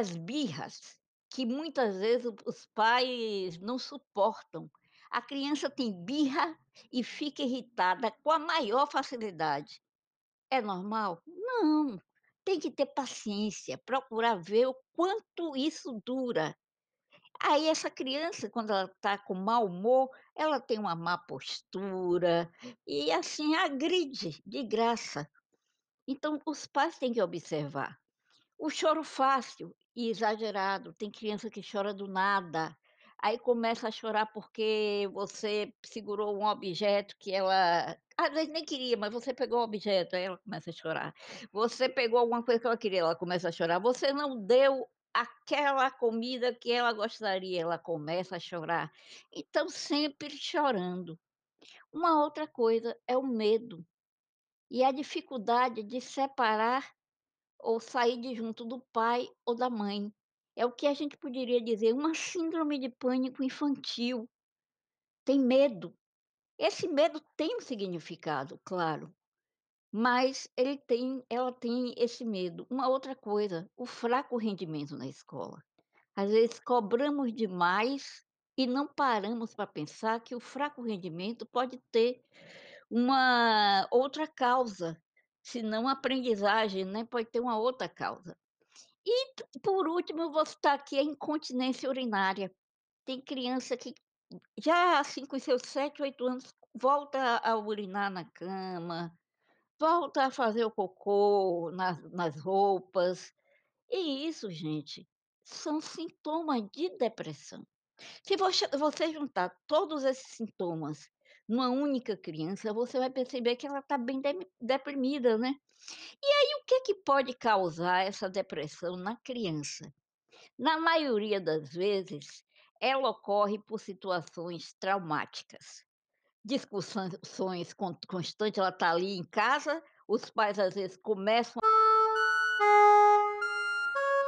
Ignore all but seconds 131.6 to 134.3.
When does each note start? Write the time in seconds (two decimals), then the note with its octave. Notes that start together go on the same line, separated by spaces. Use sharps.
131.63 A4
132.15 F#6
132.60 G#4
133.42 F6
133.95 C#5